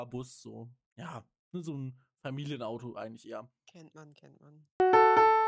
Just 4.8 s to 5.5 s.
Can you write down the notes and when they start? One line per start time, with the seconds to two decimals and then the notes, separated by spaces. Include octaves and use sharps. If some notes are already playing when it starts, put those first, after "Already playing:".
Already playing: F#4
4.93 A4
5.17 A4